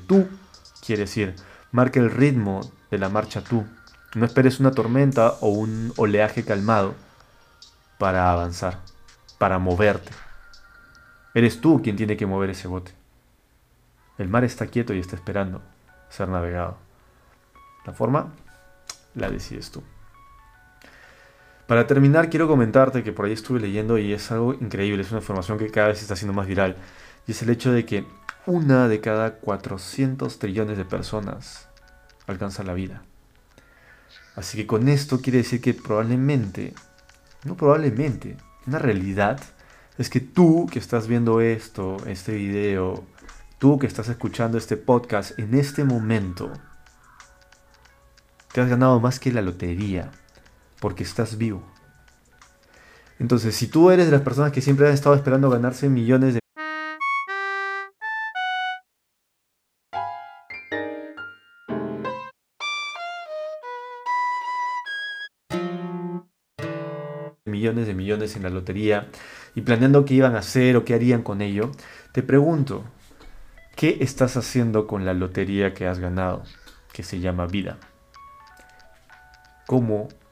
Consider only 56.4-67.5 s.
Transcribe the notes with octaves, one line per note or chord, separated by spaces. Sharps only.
D#4
C#6
G4
A5
F#5
F5 G5 G#5 B5
C7 D7
D4 D#4 G#4 A#4 A6 A#6
F6
F#2 C3 D#3 G#3 A3
C5 B5
D6
F5
D#5
B4
B5
B5
G#6
F3 F#3 F4
D3 E3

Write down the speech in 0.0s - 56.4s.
tú quieres ir. Marca el ritmo de la marcha tú. No esperes una tormenta o un oleaje calmado para avanzar, para moverte. Eres tú quien tiene que mover ese bote. El mar está quieto y está esperando ser navegado. La forma la decides tú. Para terminar, quiero comentarte que por ahí estuve leyendo y es algo increíble, es una información que cada vez está siendo más viral. Y es el hecho de que una de cada 400 trillones de personas alcanza la vida. Así que con esto quiere decir que probablemente, no probablemente, una realidad es que tú que estás viendo esto, este video, tú que estás escuchando este podcast en este momento, te has ganado más que la lotería porque estás vivo. Entonces, si tú eres de las personas que siempre han estado esperando ganarse millones de